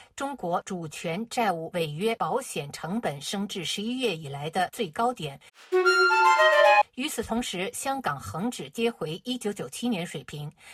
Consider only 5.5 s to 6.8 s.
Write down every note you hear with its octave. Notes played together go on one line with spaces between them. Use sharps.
F#4
F6
A5
C6
D#5
D5
G#5